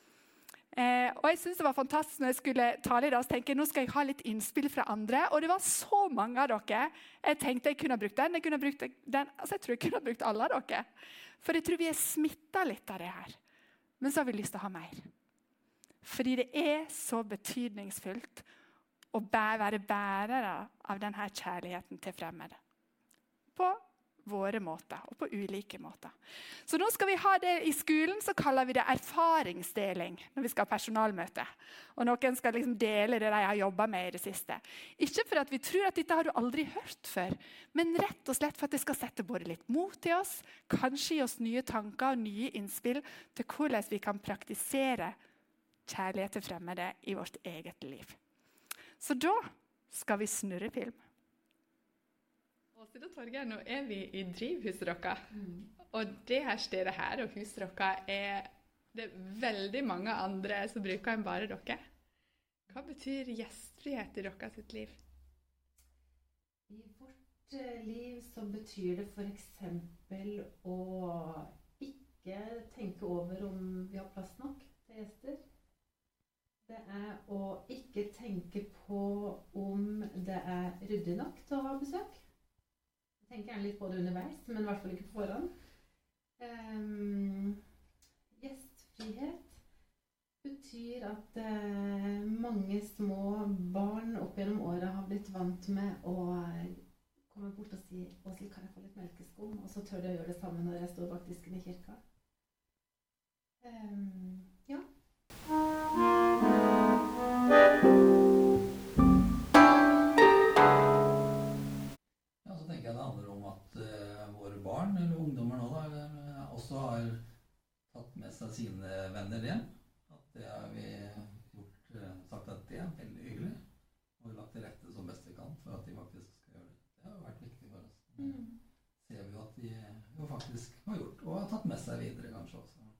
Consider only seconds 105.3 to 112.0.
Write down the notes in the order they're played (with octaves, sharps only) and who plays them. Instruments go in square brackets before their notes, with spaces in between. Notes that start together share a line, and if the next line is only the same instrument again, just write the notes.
[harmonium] D#4
A#3 F4
G#3 A3 B3 D#4
B3
D4 G4 G#4 B4 D5 D#5
[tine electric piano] G3 C4 F4 G4 A#4 C5
G1 D2 F#3 A#3 C4 D6
[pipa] C#4 E4 G4 [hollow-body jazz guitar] D4
[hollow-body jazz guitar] G4 A4 [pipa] A#5
[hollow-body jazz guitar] C#2 G#4 F#5 [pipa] D3 E3